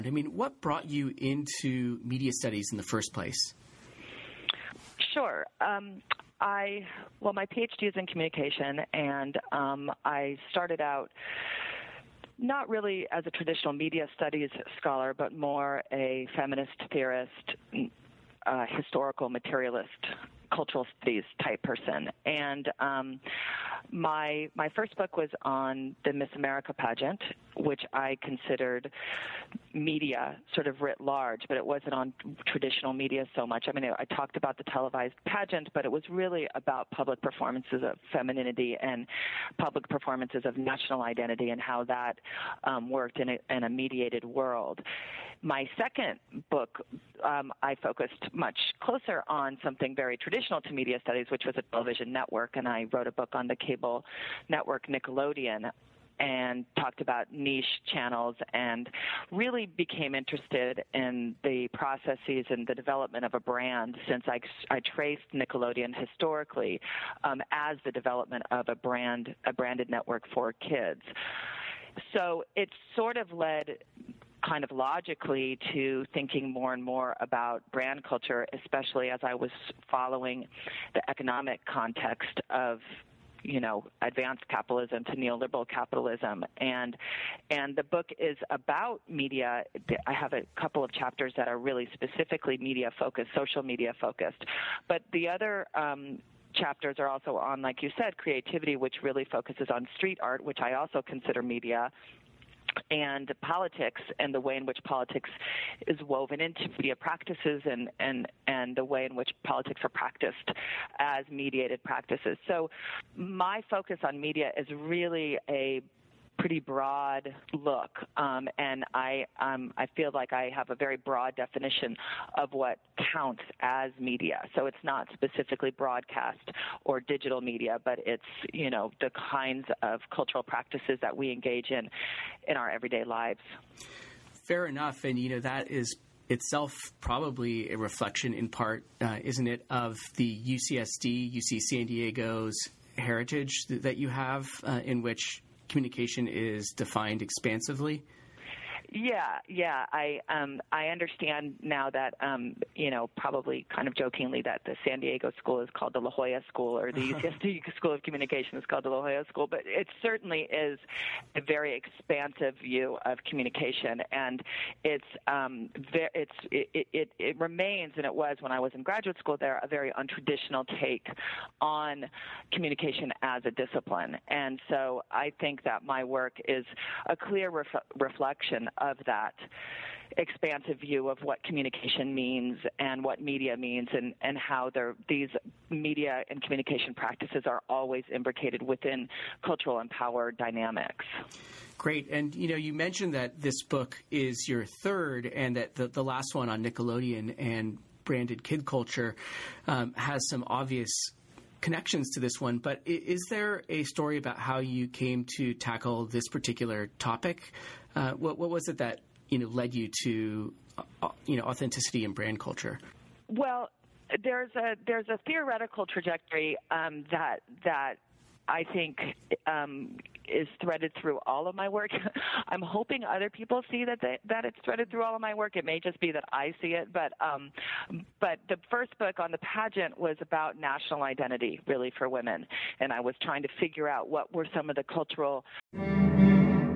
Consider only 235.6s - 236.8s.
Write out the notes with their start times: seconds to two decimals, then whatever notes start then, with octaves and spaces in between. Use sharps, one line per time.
235.76 E2 D3 G3
236.16 G3